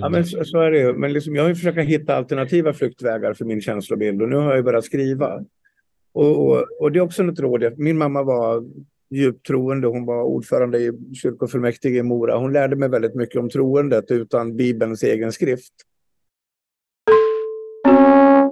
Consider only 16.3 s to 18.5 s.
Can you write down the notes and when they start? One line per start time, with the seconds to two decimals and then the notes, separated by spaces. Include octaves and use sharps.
17.08 A4 C6
17.85 C4 C#4 F#4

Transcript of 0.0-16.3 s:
Ja, men så, så är det ju. Men liksom, jag har ju försökt hitta alternativa flyktvägar för min känslobild och nu har jag börjat skriva. Och, och, och det är också något råd. Min mamma var djupt troende. Hon var ordförande i kyrkofullmäktige i Mora. Hon lärde mig väldigt mycket om troendet utan Bibelns egen skrift.